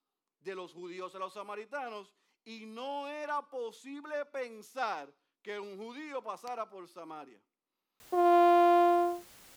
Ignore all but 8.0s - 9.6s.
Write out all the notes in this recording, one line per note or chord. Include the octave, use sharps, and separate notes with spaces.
F4